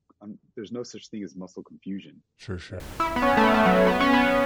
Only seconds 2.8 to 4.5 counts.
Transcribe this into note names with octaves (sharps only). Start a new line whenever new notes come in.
E4
B3
C#4
A3
B3
A3
F#3
B3
C#4
B3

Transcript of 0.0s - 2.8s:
um, there's no such thing as muscle confusion. Sure, sure.